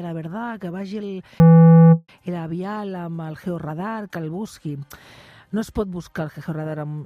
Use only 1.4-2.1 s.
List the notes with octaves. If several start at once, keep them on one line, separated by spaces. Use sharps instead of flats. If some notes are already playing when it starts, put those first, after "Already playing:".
Already playing: E3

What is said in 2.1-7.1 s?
el amb el georradar, que el busqui. No es pot buscar el georradar amb,